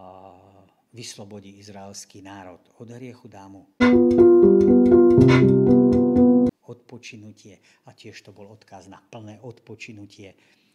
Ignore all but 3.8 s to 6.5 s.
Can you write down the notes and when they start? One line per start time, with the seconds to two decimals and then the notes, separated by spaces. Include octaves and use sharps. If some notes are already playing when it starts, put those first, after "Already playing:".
Already playing: B3
3.92 F4
4.18 F4
4.42 G3
4.67 B3
4.91 F4
5.17 C3
5.41 G3
5.66 B3
5.92 B3
6.16 B3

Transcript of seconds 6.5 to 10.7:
odpočinutie. A tiež to bol odkaz na plné odpočinutie